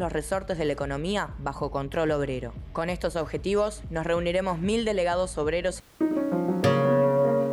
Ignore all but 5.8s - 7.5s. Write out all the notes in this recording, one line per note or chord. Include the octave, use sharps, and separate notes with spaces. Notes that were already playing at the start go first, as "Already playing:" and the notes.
D#4
D#4
C#4
F3
F#3
C#3 A#3
B3
A#3